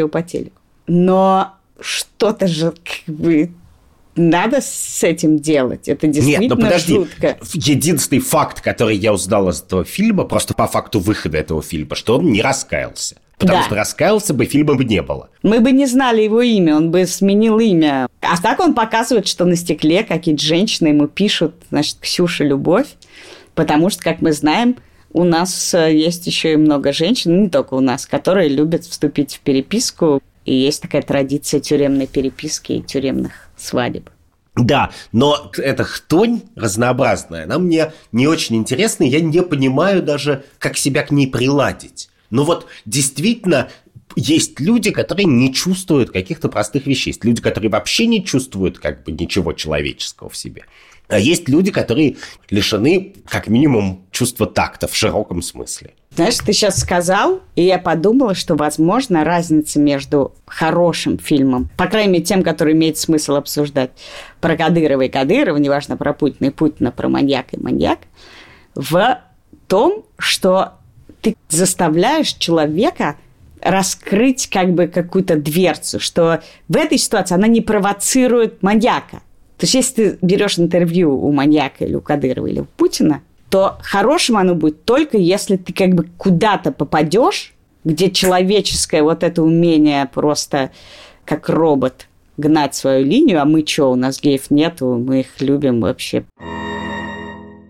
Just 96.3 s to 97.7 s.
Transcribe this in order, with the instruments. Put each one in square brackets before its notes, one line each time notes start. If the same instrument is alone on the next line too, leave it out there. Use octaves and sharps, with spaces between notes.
[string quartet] E2 G#2 C#3 A#5 A#6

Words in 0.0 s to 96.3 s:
его по телеку. Но что-то же как бы надо с этим делать. Это действительно Нет, ну подожди. жутко. Единственный факт, который я узнал из этого фильма, просто по факту выхода этого фильма, что он не раскаялся. Потому да. что раскаялся бы, фильма бы не было. Мы бы не знали его имя, он бы сменил имя. А так он показывает, что на стекле какие-то женщины ему пишут, значит, Ксюша, любовь. Потому что, как мы знаем, у нас э, есть еще и много женщин, не только у нас, которые любят вступить в переписку. И есть такая традиция тюремной переписки и тюремных свадеб. Да, но эта хтонь разнообразная, она мне не очень интересна, я не понимаю даже, как себя к ней приладить. Но вот действительно есть люди, которые не чувствуют каких-то простых вещей. Есть люди, которые вообще не чувствуют как бы ничего человеческого в себе. А есть люди, которые лишены, как минимум, чувства такта в широком смысле. Знаешь, ты сейчас сказал, и я подумала, что, возможно, разница между хорошим фильмом, по крайней мере, тем, который имеет смысл обсуждать, про Кадырова и Кадырова, неважно, про Путина и Путина, про маньяка и маньяк, в том, что ты заставляешь человека раскрыть как бы какую-то дверцу, что в этой ситуации она не провоцирует маньяка. То есть, если ты берешь интервью у маньяка или у Кадырова или у Путина, то хорошим оно будет только если ты как бы куда-то попадешь, где человеческое вот это умение просто как робот гнать свою линию, а мы что, у нас геев нету, мы их любим вообще,